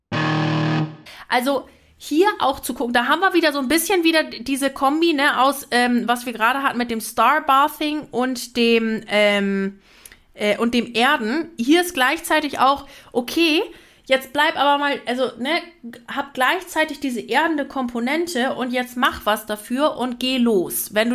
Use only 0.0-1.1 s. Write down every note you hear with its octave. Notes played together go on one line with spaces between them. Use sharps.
A#2 D#3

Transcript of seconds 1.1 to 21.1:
Also hier auch zu gucken, da haben wir wieder so ein bisschen wieder diese Kombi, ne, aus, ähm, was wir gerade hatten mit dem Starbathing und dem, ähm, äh, und dem Erden. Hier ist gleichzeitig auch, okay, Jetzt bleib aber mal, also, ne, hab gleichzeitig diese erdende Komponente und jetzt mach was dafür und geh los, wenn du